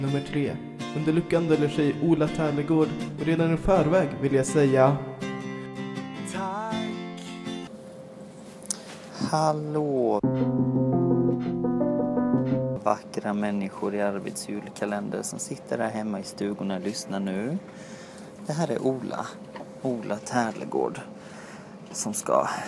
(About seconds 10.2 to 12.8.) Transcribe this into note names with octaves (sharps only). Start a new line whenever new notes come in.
C3
B3
C3
C3
F3
B3
B3
F3
B3
D4
B3
B3
C3
C3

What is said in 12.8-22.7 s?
vackra människor i Arvids julkalender som sitter där hemma i stugorna och lyssnar nu. Det här är Ola, Ola Tärlegård, som ska